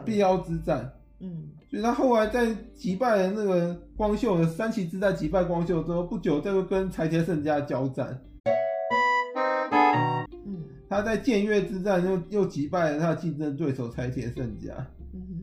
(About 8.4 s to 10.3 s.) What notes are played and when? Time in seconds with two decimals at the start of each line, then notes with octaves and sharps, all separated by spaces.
8.46 C#5 E5 F#5
8.90 B3 B5
9.36 C4 D#4
9.72 B3 D4 G#4 A4
9.93 B2 D#3 A#5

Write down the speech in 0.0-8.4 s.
必要之战。嗯，所以他后来在击败了那个光秀的三旗之战击败光秀之后，不久再又跟柴田胜家交战。